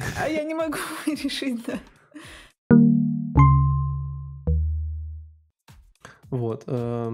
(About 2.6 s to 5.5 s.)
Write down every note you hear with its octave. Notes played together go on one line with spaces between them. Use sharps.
D#3 G3 A#3
D2 C#3 C6
D#2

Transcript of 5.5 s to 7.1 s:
Вот.